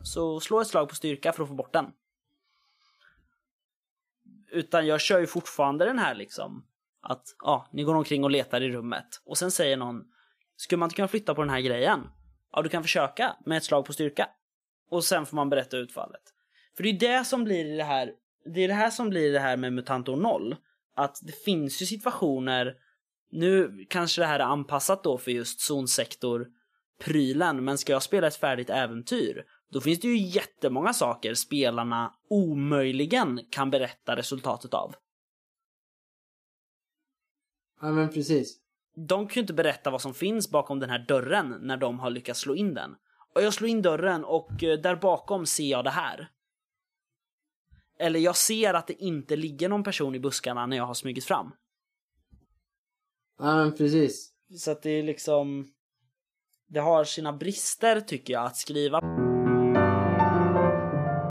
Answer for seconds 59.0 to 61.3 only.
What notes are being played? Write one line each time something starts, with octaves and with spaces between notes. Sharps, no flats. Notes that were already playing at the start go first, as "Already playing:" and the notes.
Already playing: E2
B2
B2
G2 D5
F3
A5
F3
C5
E2 D5
D3
F5